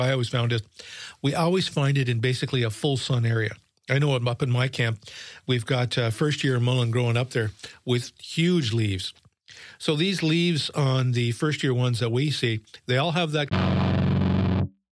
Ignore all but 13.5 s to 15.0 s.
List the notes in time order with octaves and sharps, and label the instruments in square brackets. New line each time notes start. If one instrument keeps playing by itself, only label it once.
[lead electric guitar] C#2 F#2